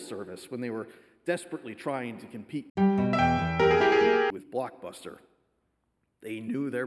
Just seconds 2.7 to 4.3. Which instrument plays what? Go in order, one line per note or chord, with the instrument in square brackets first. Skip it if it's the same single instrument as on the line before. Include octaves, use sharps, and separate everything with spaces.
[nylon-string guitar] G3 [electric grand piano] G5
[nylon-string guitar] B2
[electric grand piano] E5
[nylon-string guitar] E2 [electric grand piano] G5
[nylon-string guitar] E2
[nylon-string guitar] G4 [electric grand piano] A#4
[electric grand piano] G#4
[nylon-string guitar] E4 [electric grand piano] G4
[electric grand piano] G#4
[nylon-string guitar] A#3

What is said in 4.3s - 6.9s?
with Blockbuster. They knew their